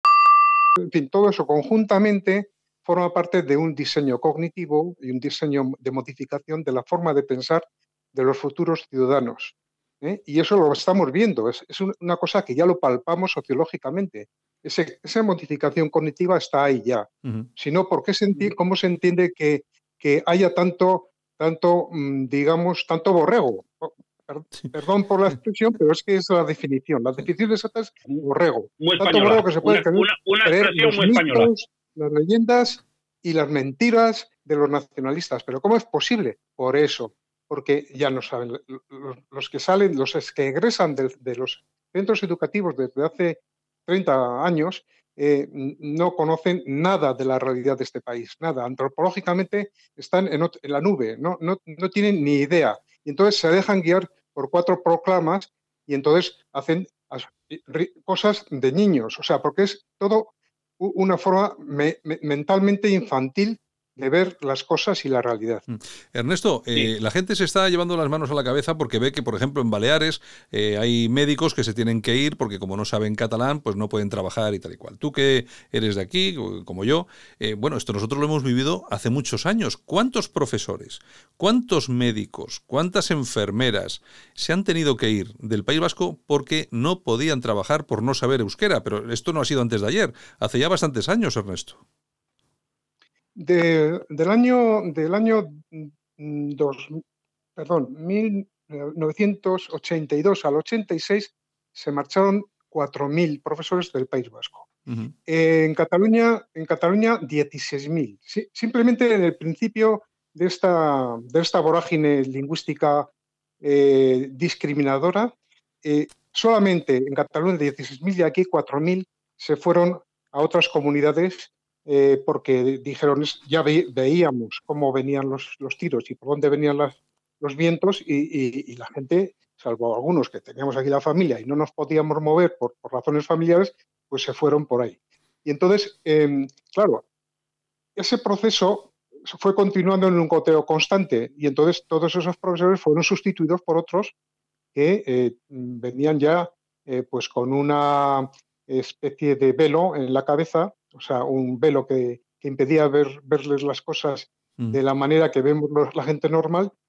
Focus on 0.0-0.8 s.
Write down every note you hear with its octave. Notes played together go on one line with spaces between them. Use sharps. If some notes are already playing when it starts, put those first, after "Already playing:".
D6
D6